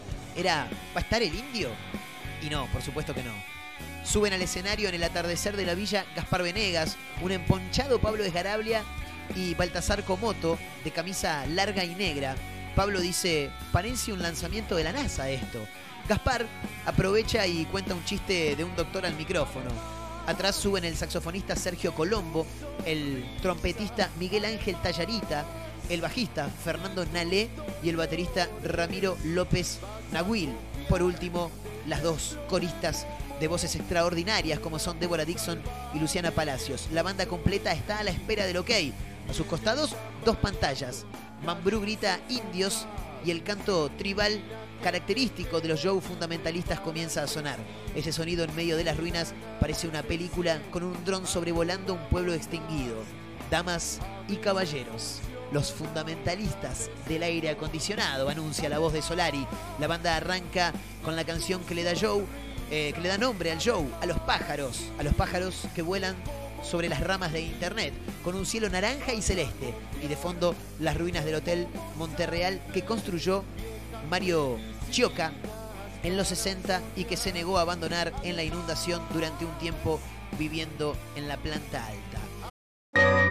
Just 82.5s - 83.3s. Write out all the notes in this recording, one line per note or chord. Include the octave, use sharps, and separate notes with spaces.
F#2 B3 D4 B4 C#5 D6 D#6 A#6